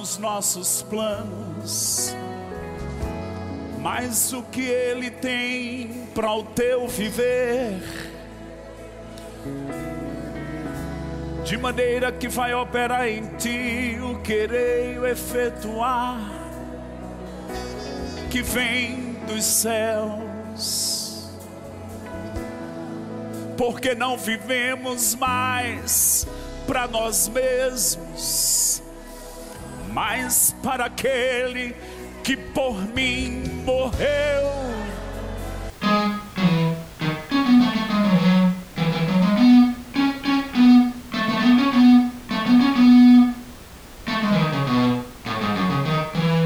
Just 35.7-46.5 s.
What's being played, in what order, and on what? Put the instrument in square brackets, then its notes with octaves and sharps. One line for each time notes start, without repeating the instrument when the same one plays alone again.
[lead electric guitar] G#3
F#3
E3
D#3
C#4
B3
A3
A3
G#3
F#3
E3
F#3
E3
E3
F#3
G#3
B3
C#4
C#4
B3
A3
A3
A3
B3
C#4
B3
A3
B3
C#4
B3
A3
G#3
E3
D#3
C#3
B2
A2
G#2
F#2
C#3
D#3
E3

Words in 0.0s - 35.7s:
os nossos planos, mas o que Ele tem para o teu viver de maneira que vai operar em ti o querer e o efetuar que vem dos céus. Porque não vivemos mais para nós mesmos, mas para aquele que por mim morreu